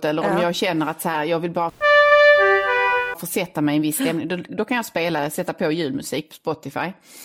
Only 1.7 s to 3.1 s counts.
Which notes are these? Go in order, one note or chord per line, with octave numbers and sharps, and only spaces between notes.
D5
D5
G4
B4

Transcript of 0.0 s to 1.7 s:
eller om Ja. jag känner att så här, jag vill bara